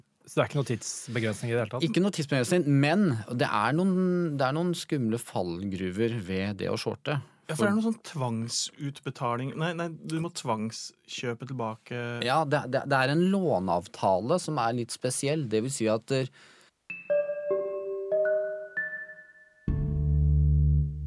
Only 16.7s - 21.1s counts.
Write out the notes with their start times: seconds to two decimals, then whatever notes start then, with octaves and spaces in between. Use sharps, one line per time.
16.90 E7
17.10 D5
17.51 G4
18.12 D#5
18.25 F#6
18.77 A6
19.68 D2